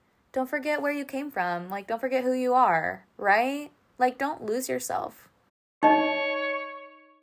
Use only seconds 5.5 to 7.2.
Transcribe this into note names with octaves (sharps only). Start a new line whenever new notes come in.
D#4 C#5 D#5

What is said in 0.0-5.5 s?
don't forget where you came from. Like, don't forget who you are, right? Like, don't lose yourself.